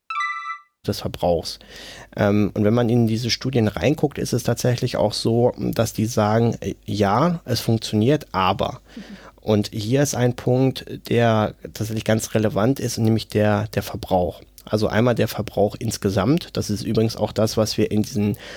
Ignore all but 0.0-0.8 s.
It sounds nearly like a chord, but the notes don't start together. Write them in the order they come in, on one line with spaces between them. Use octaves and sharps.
E6 D6 B6